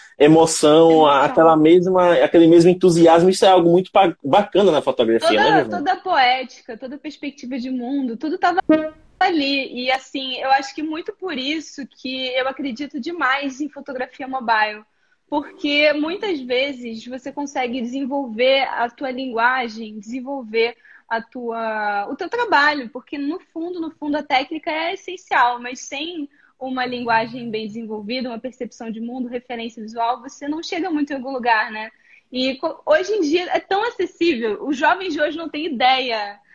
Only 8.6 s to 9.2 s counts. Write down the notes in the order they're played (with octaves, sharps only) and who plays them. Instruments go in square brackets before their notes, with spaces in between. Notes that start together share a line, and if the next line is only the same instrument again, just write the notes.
[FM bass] D#4